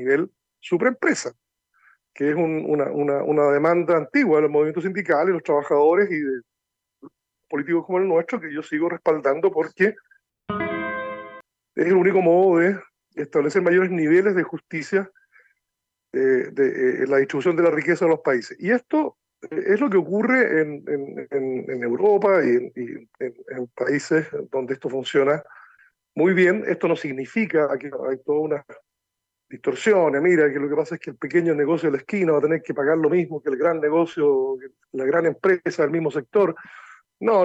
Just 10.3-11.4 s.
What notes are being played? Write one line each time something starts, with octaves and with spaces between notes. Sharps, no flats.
G#3
E4
C5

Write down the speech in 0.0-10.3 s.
nivel supraempresa, que es una, una, una, demanda antigua de los movimientos sindicales, los trabajadores y de políticos como el nuestro, que yo sigo respaldando porque